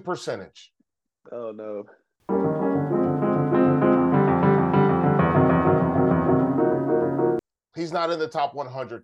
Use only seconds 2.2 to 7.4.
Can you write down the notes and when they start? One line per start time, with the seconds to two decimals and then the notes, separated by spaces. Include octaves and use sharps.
2.29 G3 A#3 C#4
2.44 D#3
2.59 G3 A#3 C#4
2.75 D3
2.90 F3 G#3 C4
3.06 D3
3.20 F3 G#3 C4
3.36 D3
3.51 F3 G#3 C4
3.66 D3
3.81 F3 G#3 C4
3.97 F2
4.12 D3 G3
4.27 F2
4.42 D3 G3
4.58 F2
4.73 D3 G3
4.89 F2
5.03 D3 G3
5.19 E2
5.35 C3 D#3 F#3
5.49 E2
5.65 C3 D#3 F#3
5.81 E2
5.95 C3 D#3 F#3
6.11 E2
6.26 C3 D#3 F#3
6.41 C#3
6.57 F3 A#3 D#4 F#4
6.71 C#3
6.87 F3 A#3 D#4 F#4
7.02 C#3
7.17 F3 A#3 D#4 F#4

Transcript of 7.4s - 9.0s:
He's not in the top 100